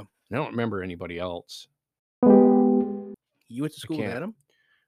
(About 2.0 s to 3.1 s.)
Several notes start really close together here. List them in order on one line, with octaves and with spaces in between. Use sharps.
B3 G#3 G4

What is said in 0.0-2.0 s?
And I don't remember anybody else.